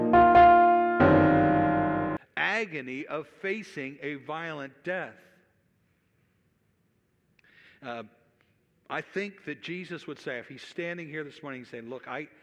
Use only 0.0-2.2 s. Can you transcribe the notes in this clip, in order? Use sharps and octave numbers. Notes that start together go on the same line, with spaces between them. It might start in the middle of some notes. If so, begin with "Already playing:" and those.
Already playing: A#2 F3 A#3 D#4
F4
F4
G1 F#2 D#3 G3 C4